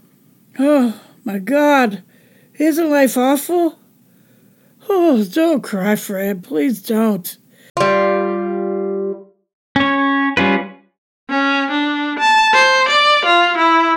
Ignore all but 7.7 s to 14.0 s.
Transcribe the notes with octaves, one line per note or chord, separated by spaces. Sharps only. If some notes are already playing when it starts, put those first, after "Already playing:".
G3 F4
C#4 C#5
G3 C#4 F4 B4
C#4
D4
A5
C5
D5
F4
E4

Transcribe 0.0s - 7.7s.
Oh, my God. Isn't life awful? Oh, don't cry, Fred. Please don't.